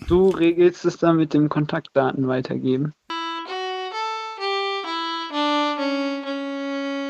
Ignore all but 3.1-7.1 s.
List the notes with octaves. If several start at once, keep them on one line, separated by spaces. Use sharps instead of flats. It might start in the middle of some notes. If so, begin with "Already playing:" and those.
Already playing: E4
F#4
A4
G4
E4
D4
C#4
C#4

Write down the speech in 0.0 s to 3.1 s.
Du regelst es dann mit dem Kontaktdaten weitergeben.